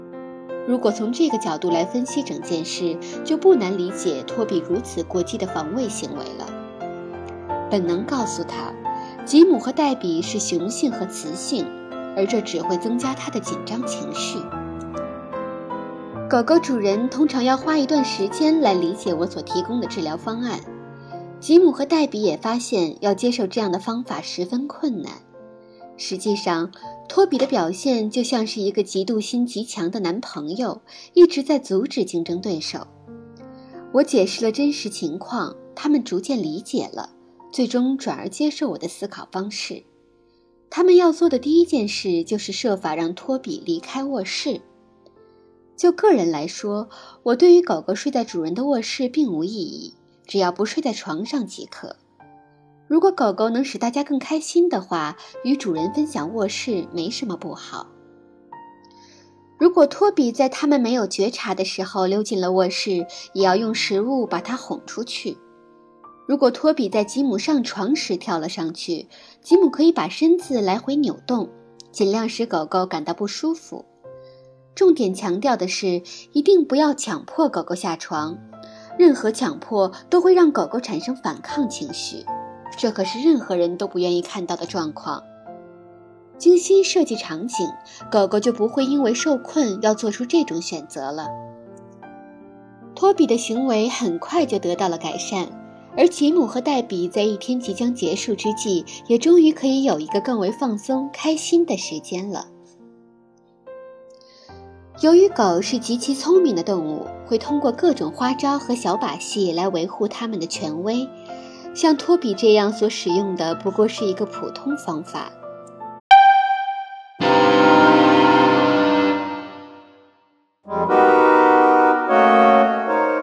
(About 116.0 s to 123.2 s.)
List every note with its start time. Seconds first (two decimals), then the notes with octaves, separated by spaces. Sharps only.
116.11 G5
117.22 C3 D4 D#4 F4 B4
120.66 F2 G3 G#3
120.88 B3 D#4 F#4 G4 A#4 B4
122.09 A3 A#3 C#4 F#4 C#5 D#5
122.88 D#4 A#4 C5 C#5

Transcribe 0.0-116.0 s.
如果从这个角度来分析整件事，就不难理解托比如此过激的防卫行为了。本能告诉他，吉姆和黛比是雄性和雌性，而这只会增加他的紧张情绪。狗狗主人通常要花一段时间来理解我所提供的治疗方案。吉姆和黛比也发现，要接受这样的方法十分困难。实际上，托比的表现就像是一个嫉妒心极强的男朋友，一直在阻止竞争对手。我解释了真实情况，他们逐渐理解了，最终转而接受我的思考方式。他们要做的第一件事就是设法让托比离开卧室。就个人来说，我对于狗狗睡在主人的卧室并无异议，只要不睡在床上即可。如果狗狗能使大家更开心的话，与主人分享卧室没什么不好。如果托比在他们没有觉察的时候溜进了卧室，也要用食物把它哄出去。如果托比在吉姆上床时跳了上去，吉姆可以把身子来回扭动，尽量使狗狗感到不舒服。重点强调的是，一定不要强迫狗狗下床，任何强迫都会让狗狗产生反抗情绪。这可是任何人都不愿意看到的状况。精心设计场景，狗狗就不会因为受困要做出这种选择了。托比的行为很快就得到了改善，而吉姆和黛比在一天即将结束之际，也终于可以有一个更为放松、开心的时间了。由于狗是极其聪明的动物，会通过各种花招和小把戏来维护它们的权威。像托比这样所使用的不过是一个普通方法。